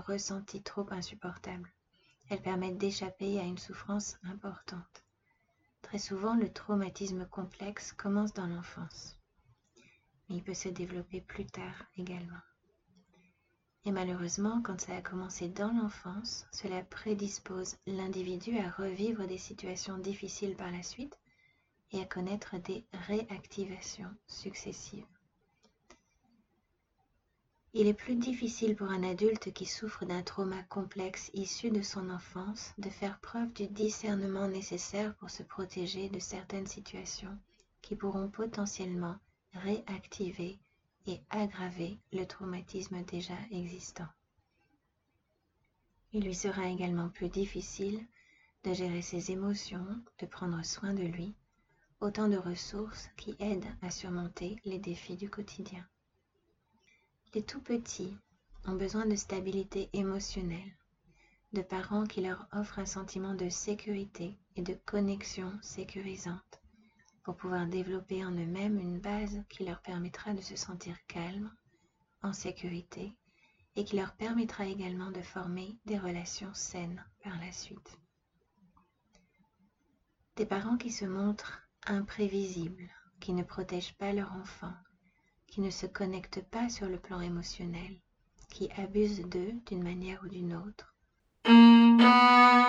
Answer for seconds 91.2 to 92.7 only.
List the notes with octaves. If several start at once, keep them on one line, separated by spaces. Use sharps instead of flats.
A#3
B3